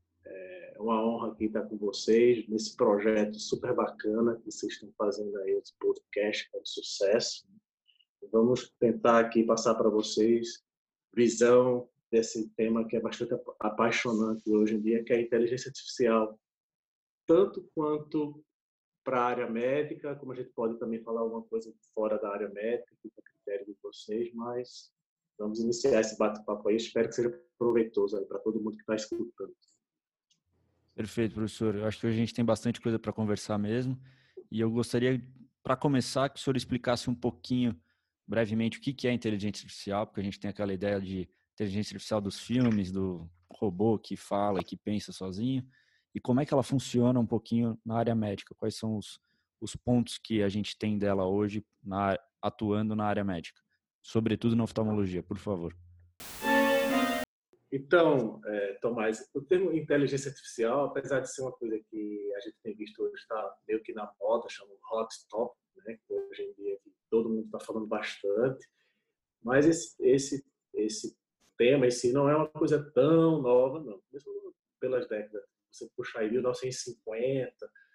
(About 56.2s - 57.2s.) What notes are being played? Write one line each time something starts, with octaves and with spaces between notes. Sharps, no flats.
A#3 C#4 A5
B3 C4 D#5 F5